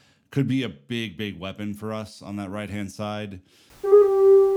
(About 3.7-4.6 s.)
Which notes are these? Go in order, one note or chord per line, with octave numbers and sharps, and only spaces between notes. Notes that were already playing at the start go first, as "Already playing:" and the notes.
G4
G#4
G4